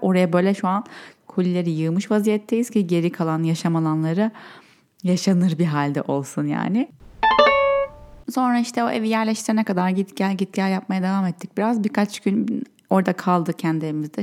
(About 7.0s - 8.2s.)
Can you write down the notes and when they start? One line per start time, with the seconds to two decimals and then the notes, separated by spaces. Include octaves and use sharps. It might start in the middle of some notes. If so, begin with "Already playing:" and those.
7.23 A5
7.31 C6
7.39 D5
7.46 C#5